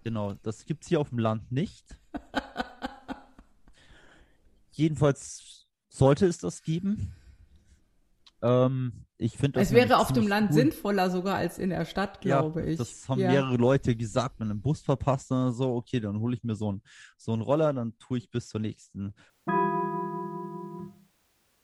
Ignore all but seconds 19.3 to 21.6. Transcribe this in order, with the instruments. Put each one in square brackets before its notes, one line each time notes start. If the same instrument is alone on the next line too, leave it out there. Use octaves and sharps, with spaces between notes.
[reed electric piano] E3 G3 F4 B5 D#6 G#6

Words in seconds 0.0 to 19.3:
Genau, das gibt es hier auf dem Land nicht. Jedenfalls sollte es das geben. Ähm, ich finde Es wäre auf dem Land cool. sinnvoller sogar als in der Stadt, glaube ja, ich. Das haben ja. mehrere Leute gesagt, wenn ein Bus verpasst oder so, okay, dann hole ich mir so einen so einen Roller, dann tue ich bis zur nächsten